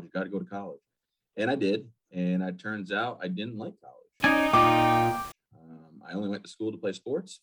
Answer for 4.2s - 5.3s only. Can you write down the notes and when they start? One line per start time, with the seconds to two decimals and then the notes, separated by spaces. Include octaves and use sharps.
4.24 C#4 D#4 D5 G#5
4.53 A#2 F4 G5 D6